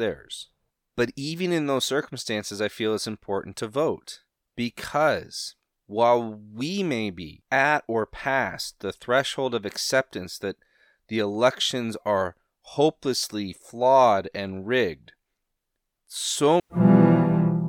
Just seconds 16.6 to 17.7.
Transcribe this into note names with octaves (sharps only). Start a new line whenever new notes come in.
B2 E3 F3 G3